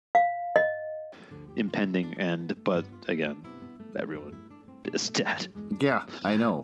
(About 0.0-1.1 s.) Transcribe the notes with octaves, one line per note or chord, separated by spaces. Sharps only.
F5
D#5